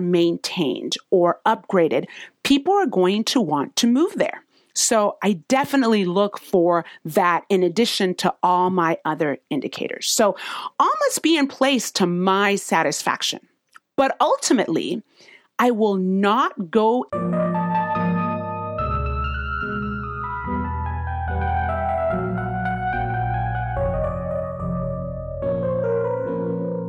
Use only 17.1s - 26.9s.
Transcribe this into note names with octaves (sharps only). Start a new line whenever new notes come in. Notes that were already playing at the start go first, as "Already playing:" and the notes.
G#2 F3 A#3 D5
D#5
A5
A5
G#2 F3 A#3 D#6
C#2 B2 G#3 E6
E6
F6
F#6
C#2 B2 G#3 F6
E6
D#6
B5
E2 B2 G3 B3 B5
A5
G#5
G5
E2 B2 G3 B3 F#5
G5
F#5
E5
E5
A#1 A#2 F#3 F5
F#5
F#5
A#1 A#2 F#3 G5
G5
G#5
F#5
G1 F2 C3 C#5
D#5
D5
D#5
G1 F2 C3 D5
A#2 F3 A#3 C#4 C#5
C5
A#4
B4
A#2 F3 A#3 C#4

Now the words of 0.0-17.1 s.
maintained or upgraded, people are going to want to move there. So I definitely look for that in addition to all my other indicators. So all must be in place to my satisfaction. But ultimately, I will not go